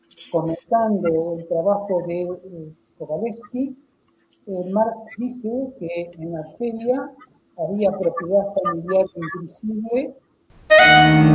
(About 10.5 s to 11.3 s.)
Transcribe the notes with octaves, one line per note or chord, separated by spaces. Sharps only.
D#5
D#2 D#3 A3 D4 F#5